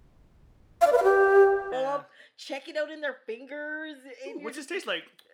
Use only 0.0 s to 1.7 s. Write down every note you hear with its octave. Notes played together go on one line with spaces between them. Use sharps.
F5
D5
B4
F5
G4